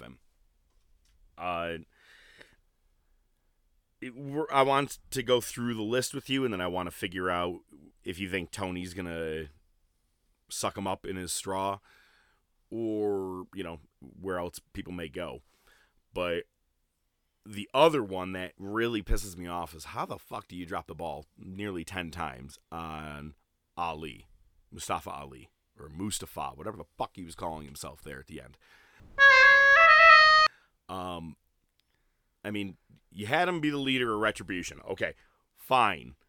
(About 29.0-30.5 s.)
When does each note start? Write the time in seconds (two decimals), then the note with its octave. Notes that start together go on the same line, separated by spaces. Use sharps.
29.20 C#5
29.32 C5
29.43 C#5
29.77 E5
29.88 D#5
29.99 E5
30.10 D#5